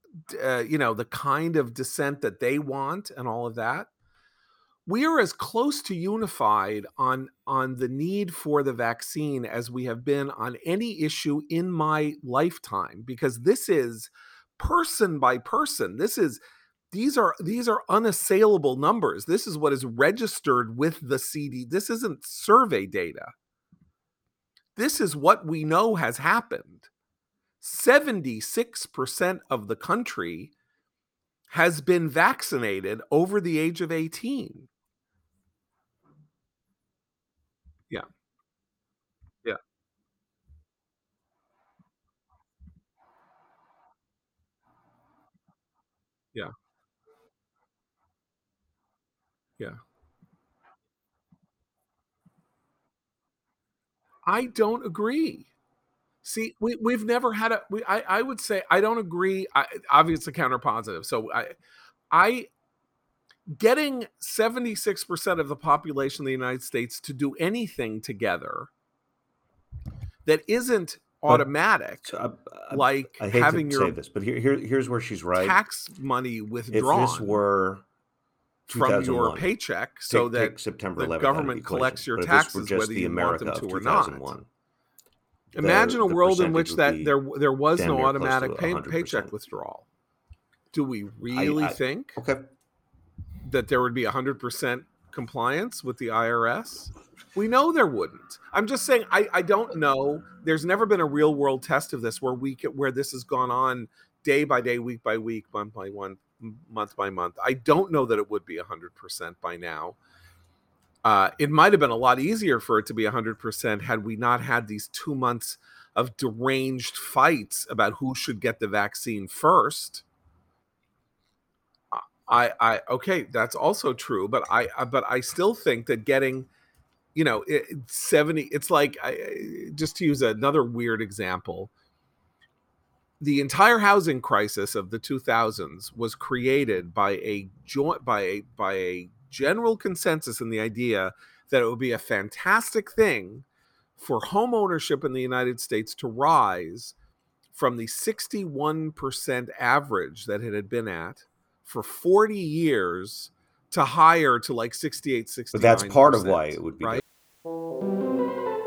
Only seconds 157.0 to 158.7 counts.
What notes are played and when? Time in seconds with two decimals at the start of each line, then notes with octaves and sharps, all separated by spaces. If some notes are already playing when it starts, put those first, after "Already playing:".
157.45 E3
157.71 C3
157.81 B2 G3
158.01 C4
158.19 B4
158.28 C5
158.38 B4
158.46 A4